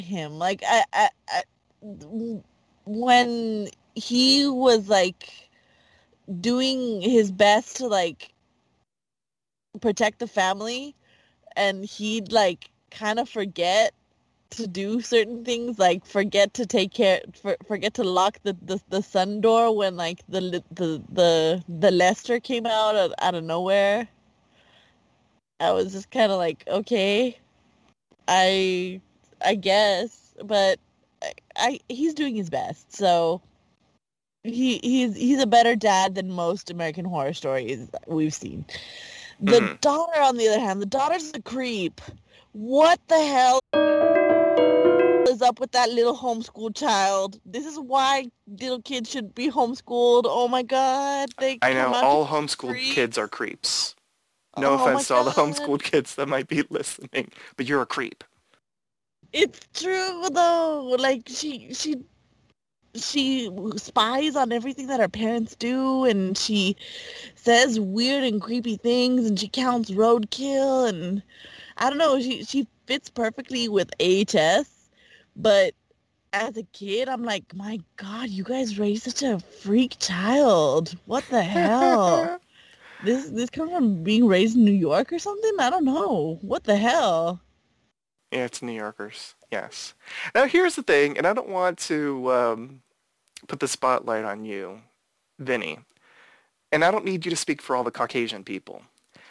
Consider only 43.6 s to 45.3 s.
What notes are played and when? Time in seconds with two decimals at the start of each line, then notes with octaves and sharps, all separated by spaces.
43.73 D#4 D5
44.01 E4
44.15 F#4
44.29 E4
44.57 D#4 B4
44.85 F4
44.99 F#4